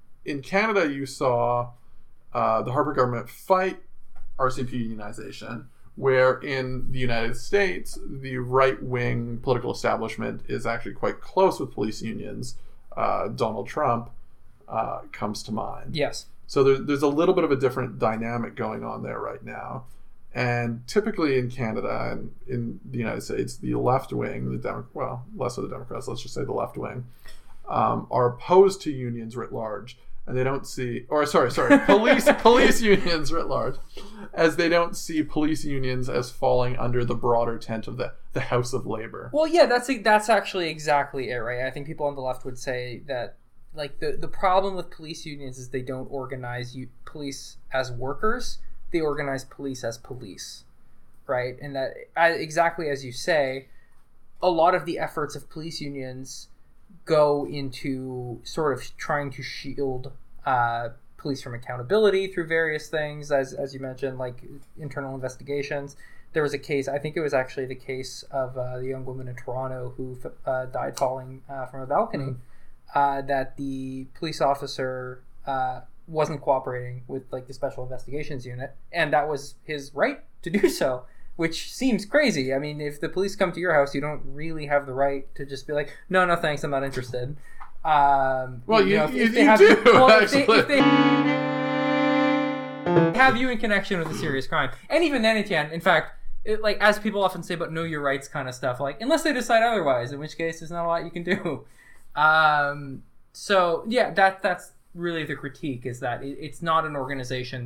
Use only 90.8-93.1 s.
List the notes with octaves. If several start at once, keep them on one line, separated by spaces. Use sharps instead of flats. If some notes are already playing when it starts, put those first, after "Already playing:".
Already playing: D3 B3 C#4
C4 D4
F3
E3